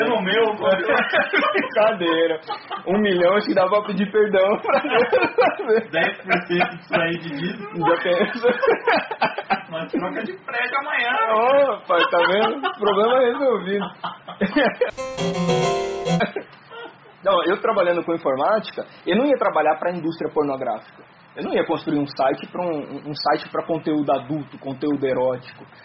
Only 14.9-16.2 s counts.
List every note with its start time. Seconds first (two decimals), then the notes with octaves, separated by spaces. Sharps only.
14.98 C4
15.18 A#1 D#3 C#4 E4 G4
15.34 F3 F#3
15.48 B2 D3 E3 F#3 A#3 B3
15.62 G3 A#3 F4 B4 C5 E5
16.05 E3 F3 B3 E4